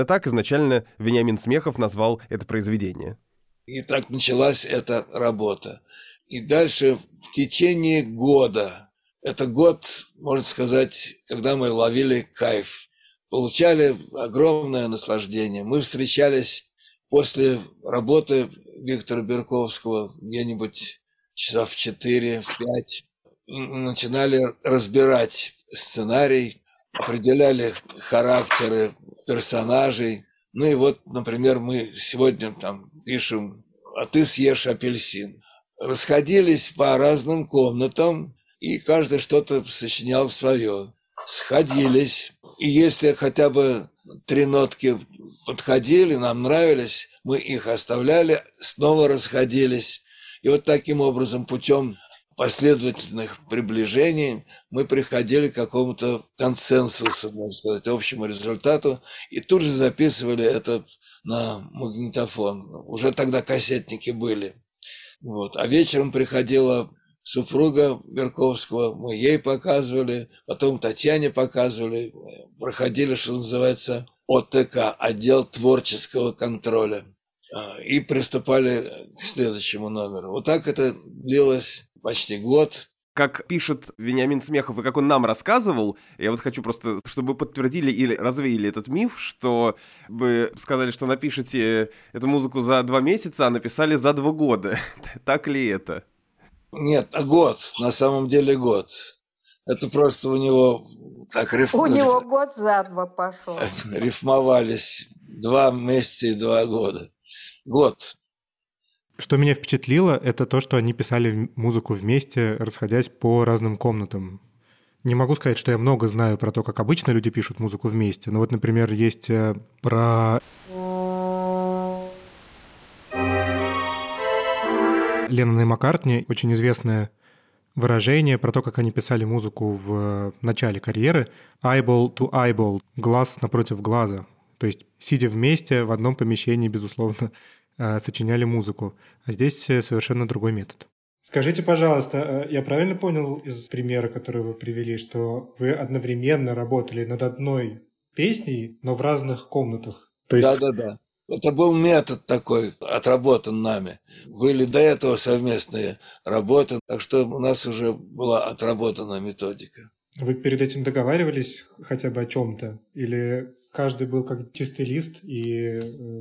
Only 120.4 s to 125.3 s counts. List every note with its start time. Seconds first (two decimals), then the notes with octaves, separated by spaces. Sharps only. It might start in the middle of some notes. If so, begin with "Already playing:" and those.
120.68 F#3
123.10 F#2 C4 G4 D#5 D#7
123.58 D#5 A#5 C#6
124.15 A4 C5 E5 B5
124.62 A3 A#3 E4 G4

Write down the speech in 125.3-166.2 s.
Леннона и Маккартни очень известная выражение про то, как они писали музыку в начале карьеры. Eyeball to eyeball, глаз напротив глаза. То есть, сидя вместе в одном помещении, безусловно, э, сочиняли музыку. А здесь совершенно другой метод. Скажите, пожалуйста, э, я правильно понял из примера, который вы привели, что вы одновременно работали над одной песней, но в разных комнатах? То есть... Да, да, да. Это был метод такой, отработан нами. Были до этого совместные работы, так что у нас уже была отработана методика. Вы перед этим договаривались хотя бы о чем-то? Или каждый был как чистый лист и... Э,